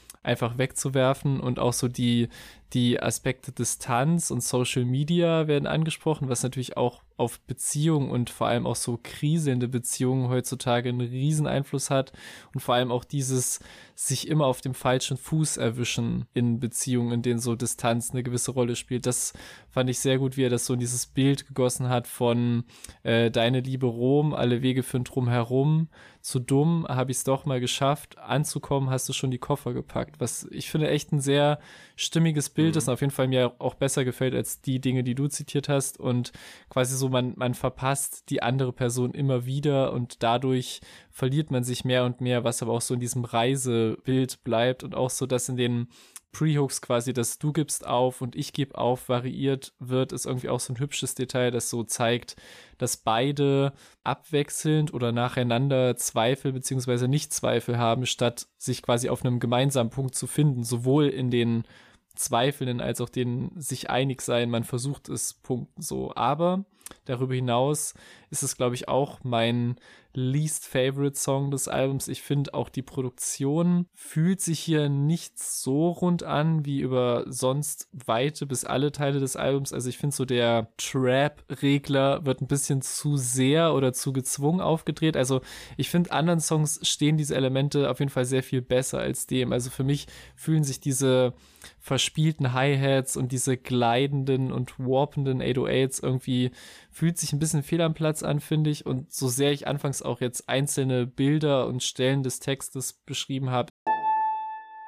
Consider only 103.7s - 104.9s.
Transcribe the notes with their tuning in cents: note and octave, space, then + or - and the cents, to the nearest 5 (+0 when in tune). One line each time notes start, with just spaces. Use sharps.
A5 -10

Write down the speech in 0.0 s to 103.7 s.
einfach wegzuwerfen und auch so die, die Aspekte Distanz und Social Media werden angesprochen, was natürlich auch auf Beziehungen und vor allem auch so kriselnde Beziehungen heutzutage einen riesen Einfluss hat und vor allem auch dieses sich immer auf dem falschen Fuß erwischen in Beziehungen, in denen so Distanz eine gewisse Rolle spielt. Das fand ich sehr gut, wie er das so in dieses Bild gegossen hat von äh, Deine Liebe Rom, alle Wege führen drum herum, zu dumm, habe ich es doch mal geschafft, anzukommen, hast du schon die Koffer gepackt, was ich finde echt ein sehr stimmiges Bild mhm. ist, auf jeden Fall mir auch besser gefällt als die Dinge, die du zitiert hast und quasi so man, man verpasst die andere Person immer wieder und dadurch verliert man sich mehr und mehr, was aber auch so in diesem Reisebild bleibt und auch so, dass in den Pre-Hooks quasi, dass du gibst auf und ich gebe auf, variiert wird, ist irgendwie auch so ein hübsches Detail, das so zeigt, dass beide abwechselnd oder nacheinander Zweifel beziehungsweise nicht Zweifel haben, statt sich quasi auf einem gemeinsamen Punkt zu finden, sowohl in den Zweifelnden als auch den sich einig sein. Man versucht es Punkten so. Aber darüber hinaus ist es, glaube ich, auch mein least favorite Song des Albums. Ich finde auch die Produktion fühlt sich hier nicht so rund an wie über sonst weite bis alle Teile des Albums. Also ich finde so der Trap-Regler wird ein bisschen zu sehr oder zu gezwungen aufgedreht. Also ich finde anderen Songs stehen diese Elemente auf jeden Fall sehr viel besser als dem. Also für mich fühlen sich diese verspielten Hi-Hats und diese gleitenden und warpenden 808s irgendwie fühlt sich ein bisschen fehl am Platz an, finde ich. Und so sehr ich anfangs auch jetzt einzelne Bilder und Stellen des Textes beschrieben habe,